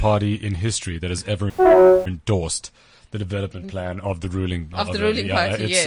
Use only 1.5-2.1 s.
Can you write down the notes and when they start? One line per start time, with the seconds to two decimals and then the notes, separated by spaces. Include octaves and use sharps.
1.59 F#4
1.65 E4
1.71 F#3